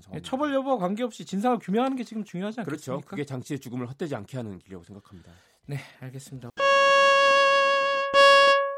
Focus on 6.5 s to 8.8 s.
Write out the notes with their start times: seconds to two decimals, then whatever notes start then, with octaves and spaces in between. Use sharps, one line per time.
6.61 C#5
8.14 C#5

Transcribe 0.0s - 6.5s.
상황입니다. 처벌 여부와 관계없이 진상을 규명하는 게 지금 중요하지 않겠습니까? 그렇죠. 그게 장씨의 죽음을 헛되지 않게 하는 길이라고 생각합니다. 네, 알겠습니다.